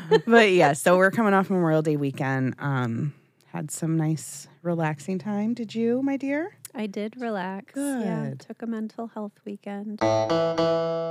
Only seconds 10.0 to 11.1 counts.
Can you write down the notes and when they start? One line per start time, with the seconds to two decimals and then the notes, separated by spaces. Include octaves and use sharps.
10.01 A2
10.30 E3
10.58 E3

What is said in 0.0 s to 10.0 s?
but yeah, so we're coming off Memorial Day weekend. Um, had some nice relaxing time. Did you, my dear? I did relax. Yeah, Good. took a mental health weekend.